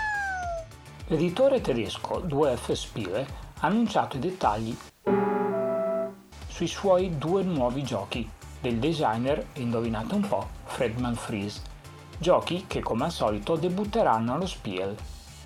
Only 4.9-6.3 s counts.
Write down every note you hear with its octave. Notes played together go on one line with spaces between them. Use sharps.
B1 G3 G#4
E5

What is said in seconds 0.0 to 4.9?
L'editore tedesco 2F Spiele ha annunciato i dettagli